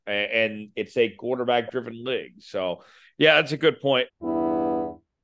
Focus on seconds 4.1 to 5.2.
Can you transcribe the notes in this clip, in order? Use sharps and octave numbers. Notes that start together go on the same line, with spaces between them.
E2 G2 B3 E4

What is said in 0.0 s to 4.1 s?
And, it's a quarterback driven league. So, yeah, that's a good point.